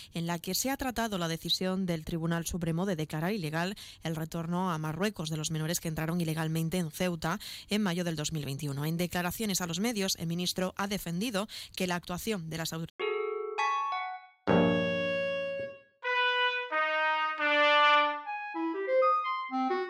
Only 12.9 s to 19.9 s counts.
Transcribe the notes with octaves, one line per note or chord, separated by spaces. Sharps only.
F#4 G#4 A4
G#5 A5 C#6 B6
F#5
A#1 G2 C#5
B4
D#4
D4
G#5
E4
G4
C5
D#6
C6
C4
F#4